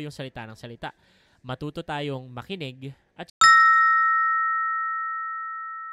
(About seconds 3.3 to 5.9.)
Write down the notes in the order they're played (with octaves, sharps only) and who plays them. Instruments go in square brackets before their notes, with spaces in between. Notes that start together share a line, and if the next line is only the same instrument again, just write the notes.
[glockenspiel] E6 A#6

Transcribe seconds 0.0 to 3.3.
yung salita ng salita. Matuto tayong makinig at